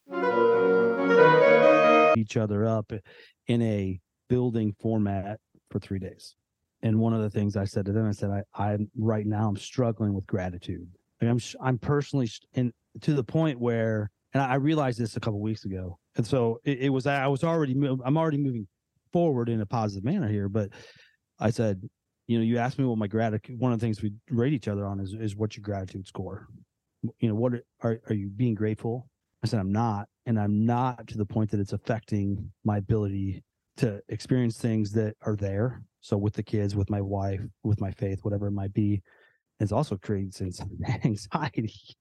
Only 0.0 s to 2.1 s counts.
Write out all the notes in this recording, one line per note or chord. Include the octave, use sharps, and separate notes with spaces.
F#3 C#4 F4
B4
A#2 A#4
F#3 C#4
A#2
F#3 C#4
A#4
D#3 B4
A#3 D#4 C#5
D#3 D#5
A#3 D#4